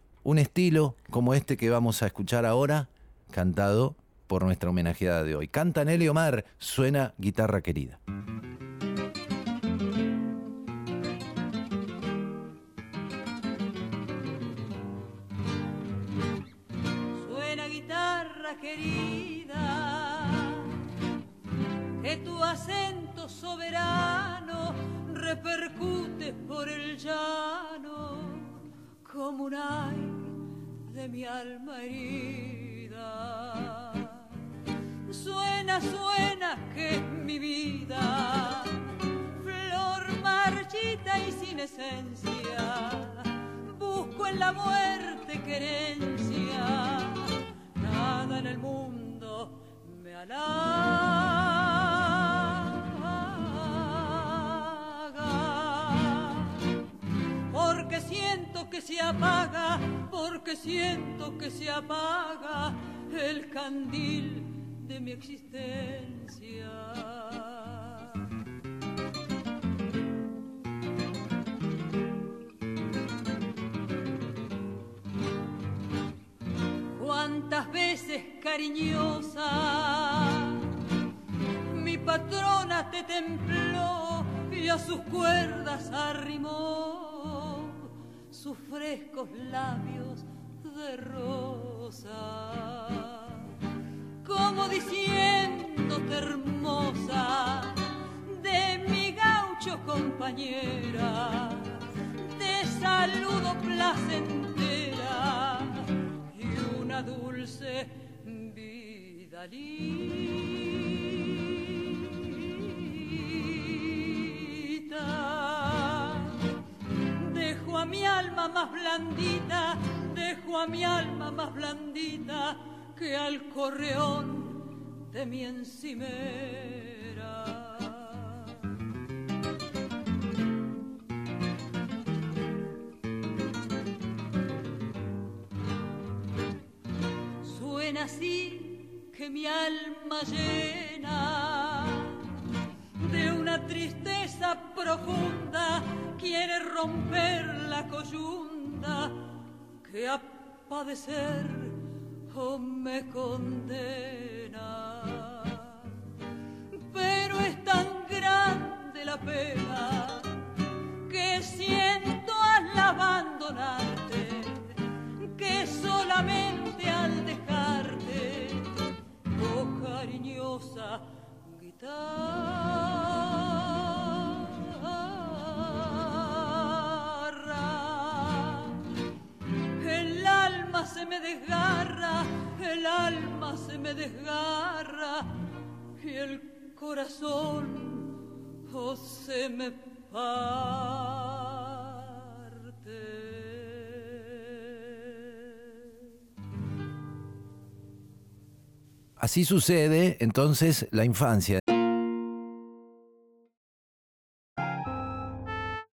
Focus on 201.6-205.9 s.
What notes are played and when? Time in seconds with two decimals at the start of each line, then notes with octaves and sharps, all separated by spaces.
201.68 A#3 F4
204.58 C#3 F3 F5 G5 G#5 A#5
204.85 D1 G2 C4 E6
205.47 A4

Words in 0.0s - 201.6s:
un estilo como este que vamos a escuchar ahora, cantado por nuestra homenajeada de hoy. Canta Nelly Omar, suena guitarra querida. Querida, que tu acento soberano repercute por el llano como un ay de mi alma herida. Suena, suena que es mi vida, flor marchita y sin esencia, busco en la muerte querencia, en el mundo me halaga porque siento que se apaga, porque siento que se apaga el candil de mi existencia. Cuántas veces cariñosa mi patrona te templó y a sus cuerdas arrimó sus frescos labios de rosa. Como diciéndote hermosa, de mi gaucho compañera, te saludo placentera una dulce vida. Dejo a mi alma más blandita, dejo a mi alma más blandita que al correón de mi encimera. Así que mi alma llena de una tristeza profunda quiere romper la coyunda que a padecer oh, me condena. Pero es tan grande la pena que siento al abandonarte solamente al dejarte, oh cariñosa guitarra, el alma se me desgarra, el alma se me desgarra y el corazón oh, se me parte. Así sucede entonces la infancia